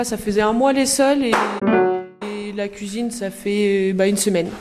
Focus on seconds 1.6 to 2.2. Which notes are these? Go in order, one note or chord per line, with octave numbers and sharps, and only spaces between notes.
G3
A3
F#3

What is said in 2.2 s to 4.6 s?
la cuisine ça fait bah, une semaine.